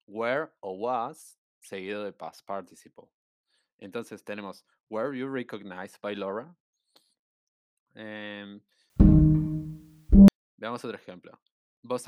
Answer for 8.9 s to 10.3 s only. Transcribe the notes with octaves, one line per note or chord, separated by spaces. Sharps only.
D#3
G3